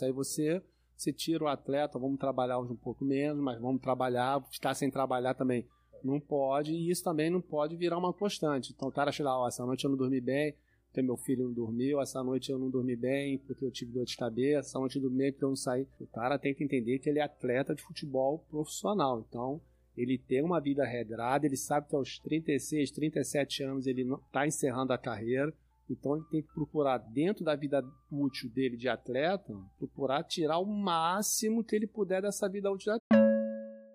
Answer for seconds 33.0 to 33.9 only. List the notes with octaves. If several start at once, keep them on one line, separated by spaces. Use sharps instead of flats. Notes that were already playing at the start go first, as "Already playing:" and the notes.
A3 C#5